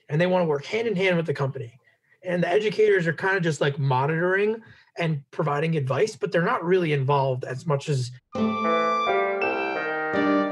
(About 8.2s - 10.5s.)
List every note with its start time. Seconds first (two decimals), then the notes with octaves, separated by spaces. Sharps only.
8.35 A3 C4 D6
8.64 E3
9.07 G3 G4 C5 F5
9.42 C2 G5 E7
9.75 D#3
10.13 G3 D4 D5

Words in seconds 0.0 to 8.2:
and they want to work hand in hand with the company and the educators are kind of just like monitoring and providing advice but they're not really involved as much as